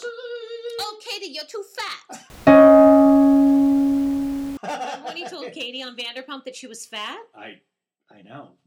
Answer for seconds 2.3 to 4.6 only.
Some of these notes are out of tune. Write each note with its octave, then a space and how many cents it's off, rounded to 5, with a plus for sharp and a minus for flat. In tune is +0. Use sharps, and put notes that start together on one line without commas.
C#4 +0 D#5 +15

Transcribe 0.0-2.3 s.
Oh, Katie, you're too fat.